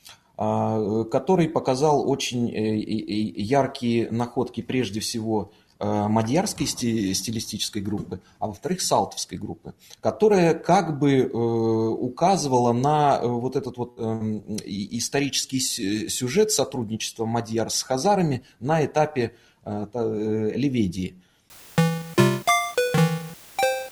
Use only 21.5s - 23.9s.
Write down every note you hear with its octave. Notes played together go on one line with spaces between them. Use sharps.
E3
C3 G3 F4
F5 D6 C7
B4
D#3 E3
C5 G5